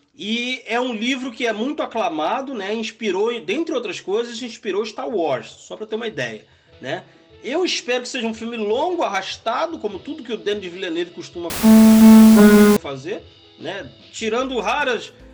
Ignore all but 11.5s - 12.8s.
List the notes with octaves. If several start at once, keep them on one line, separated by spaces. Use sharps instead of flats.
A3
A3
G#3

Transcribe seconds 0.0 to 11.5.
e é um livro que é muito aclamado, né? Inspirou, dentre outras coisas, inspirou Star Wars, só para ter uma ideia, né? Eu espero que seja um filme longo, arrastado, como tudo que o Denis Villeneuve costuma